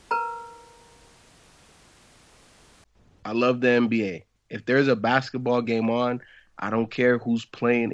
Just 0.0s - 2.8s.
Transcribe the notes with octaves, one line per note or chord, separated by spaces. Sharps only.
A#4 B4 A#5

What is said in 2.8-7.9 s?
I love the NBA. If there's a basketball game on, I don't care who's playing.